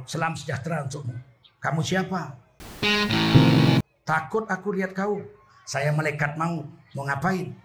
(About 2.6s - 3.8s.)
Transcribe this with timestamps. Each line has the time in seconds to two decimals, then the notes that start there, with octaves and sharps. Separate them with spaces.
2.83 G#3
3.10 A2 E3
3.35 C3 D#3 F3